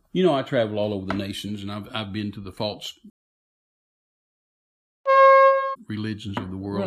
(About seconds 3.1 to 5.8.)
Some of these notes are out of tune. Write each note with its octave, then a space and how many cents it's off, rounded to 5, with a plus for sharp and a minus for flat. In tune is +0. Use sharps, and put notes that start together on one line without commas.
C#5 -45